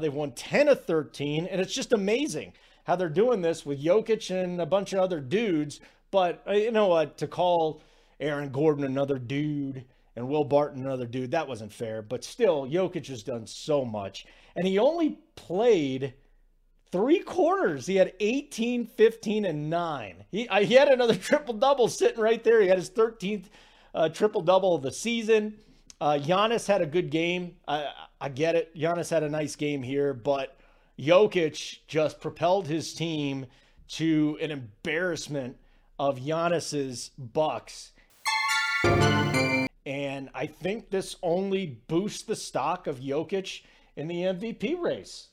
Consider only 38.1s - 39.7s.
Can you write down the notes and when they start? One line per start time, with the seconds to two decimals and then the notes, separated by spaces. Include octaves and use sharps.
38.25 A5 C#6 C7
38.49 F6 A6 B6 C#7
38.84 G#1 E2 C#3 F4 D6
38.99 G#1 D3 A4 C6 F#6
39.33 C3 C7 D7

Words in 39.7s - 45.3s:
and I think this only boosts the stock of Jokic in the MVP race.